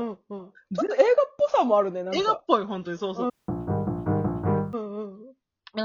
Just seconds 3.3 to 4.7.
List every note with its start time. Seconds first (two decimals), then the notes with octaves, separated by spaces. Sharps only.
3.48 A#1
3.67 G#2 D#3 G3
3.87 A#1
4.06 G#2 D#3 G3
4.24 A#1
4.43 G#2 D#3 G3